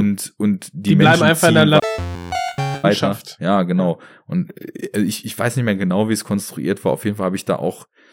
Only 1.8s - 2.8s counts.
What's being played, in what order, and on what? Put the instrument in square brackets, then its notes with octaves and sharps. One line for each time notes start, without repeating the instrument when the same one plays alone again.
[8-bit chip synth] A4 E5
F2
F5 F#5
C#3 G5